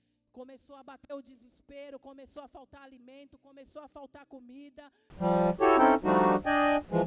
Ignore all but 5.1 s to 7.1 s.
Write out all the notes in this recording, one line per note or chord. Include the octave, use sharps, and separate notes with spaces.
F3 G3
E4 F#4 G4 A4 C#5
C4 C#4 D#4 E4 A4 G5
F3 G3 A3 D4 D#4 F#4
D4 D5 D#5 G5 G#5
E3 F3 G#3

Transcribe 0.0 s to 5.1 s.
Começou a bater o desespero, começou a faltar alimento, começou a faltar comida,